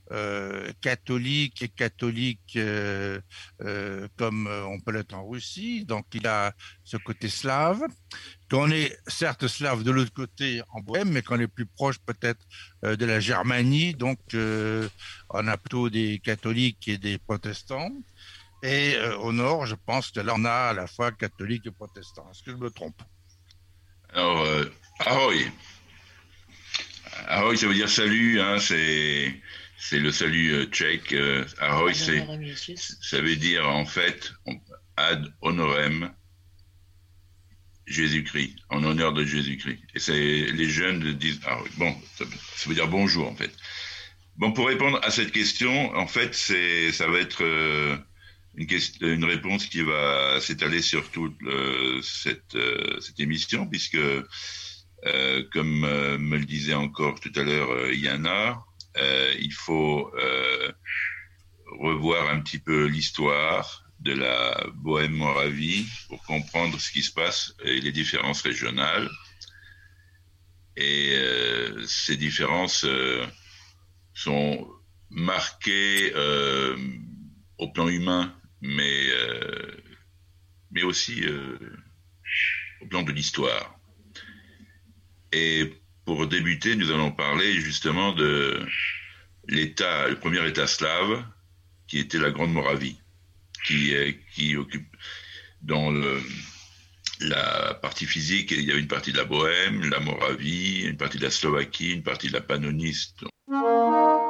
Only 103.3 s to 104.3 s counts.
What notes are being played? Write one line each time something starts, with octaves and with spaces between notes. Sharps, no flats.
C#4
A#3
D#4